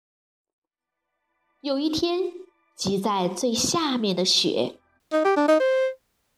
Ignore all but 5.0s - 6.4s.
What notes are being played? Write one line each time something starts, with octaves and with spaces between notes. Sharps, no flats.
D#4
G4
D4
D#4
C5